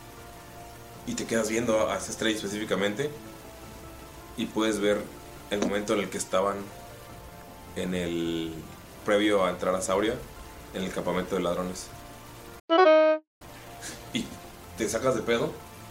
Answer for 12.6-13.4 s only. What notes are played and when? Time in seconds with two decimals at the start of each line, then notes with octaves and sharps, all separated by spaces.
12.70 E4
12.78 F#4
12.85 D#4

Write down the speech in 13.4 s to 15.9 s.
Y te sacas de pedo